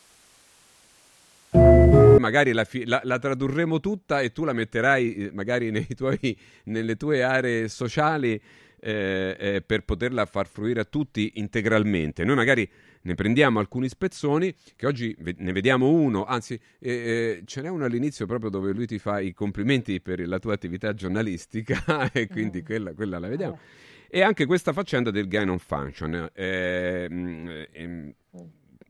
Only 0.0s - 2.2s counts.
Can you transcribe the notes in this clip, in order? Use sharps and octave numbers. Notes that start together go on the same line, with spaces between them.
D2 B2 F3 E5
A#2 D3 F3 G#4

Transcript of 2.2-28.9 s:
magari la, fi- la, la tradurremo tutta e tu la metterai magari tuoi, nelle tue aree sociali eh, eh, per poterla far fruire a tutti integralmente. Noi magari ne prendiamo alcuni spezzoni, che oggi ne vediamo uno, anzi eh, eh, ce n'è uno all'inizio proprio dove lui ti fa i complimenti per la tua attività giornalistica e quindi mm. quella, quella, la vediamo. E anche questa faccenda del gain on function. Eh, mm, ehm,